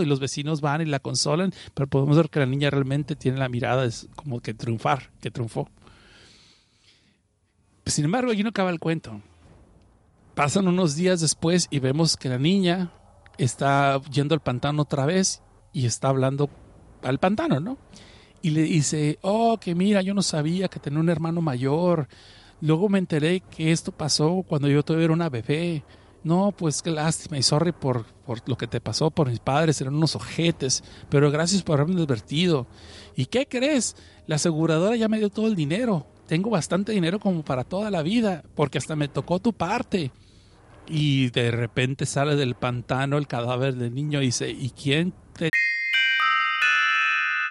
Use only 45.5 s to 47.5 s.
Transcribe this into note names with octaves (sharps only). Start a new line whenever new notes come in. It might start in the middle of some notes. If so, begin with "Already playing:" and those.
A#6 C7 D#7
G6 D7 F#7
D#6 E6
F#6 A6 D#7 E7